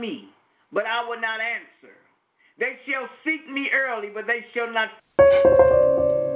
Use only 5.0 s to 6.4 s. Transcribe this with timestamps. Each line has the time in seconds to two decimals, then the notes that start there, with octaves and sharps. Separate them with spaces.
5.19 C#5
5.45 C5
5.52 C#5
5.59 C5
5.71 D5
5.98 D5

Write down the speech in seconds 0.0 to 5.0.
me, but I will not answer. They shall seek me early, but they shall not